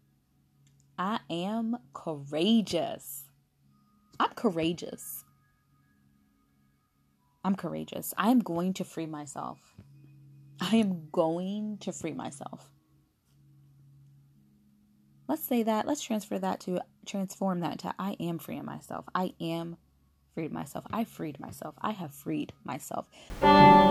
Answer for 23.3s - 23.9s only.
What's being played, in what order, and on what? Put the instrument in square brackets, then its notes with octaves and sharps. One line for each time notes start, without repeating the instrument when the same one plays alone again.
[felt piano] G3 [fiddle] D4
[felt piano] F#3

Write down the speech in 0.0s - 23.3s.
I am courageous. I'm courageous. I'm courageous. I am going to free myself. I am going to free myself. Let's say that. Let's transfer that to transform that to I am freeing myself. I am freed myself. I freed myself. I have freed myself.